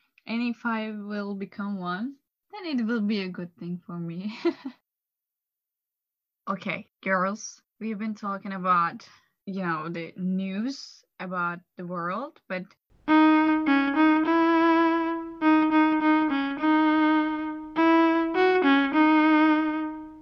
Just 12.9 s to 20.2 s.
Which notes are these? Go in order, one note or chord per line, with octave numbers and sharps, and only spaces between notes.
D#4
C#4
D#4
E4
D#4
D#4
D#4
C#4
D#4
E4
F#4
C#4
D#4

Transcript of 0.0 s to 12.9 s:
And if I will become one, then it will be a good thing for me. okay, girls, we've been talking about, you know, the news about the world, but